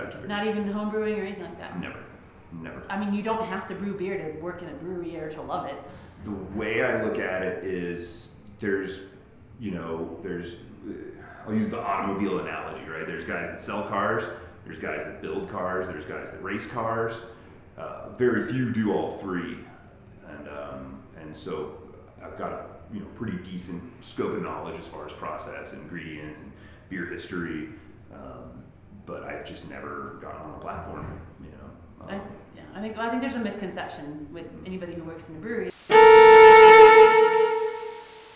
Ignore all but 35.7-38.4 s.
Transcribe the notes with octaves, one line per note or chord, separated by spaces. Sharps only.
A4 A#4